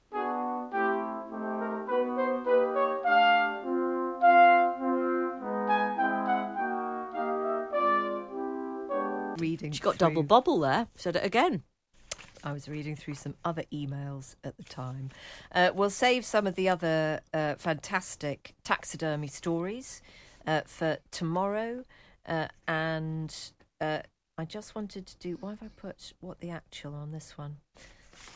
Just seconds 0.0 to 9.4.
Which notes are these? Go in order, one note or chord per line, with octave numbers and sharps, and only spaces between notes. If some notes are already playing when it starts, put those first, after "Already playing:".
B3 D4 F#4 G#4
A3 C4 E4 G4
A3 C4 D#4 G4
A#4
B3 D#4 F#4 B4
C5
A#3 D#4 G4 B4
C#5
A3 D4 G4 F5
C4 F4
C4 F4 F5
C4 F4
G#3 B3 D#4
G#5
G#3 C4 E4 G5
F#5
A#3 D#4 F#4 G5
A#3 D#4 G4 F5
E5
G#3 C4 F4 D5
C4 E4 G4
G#3 B3 D4 G4 C#5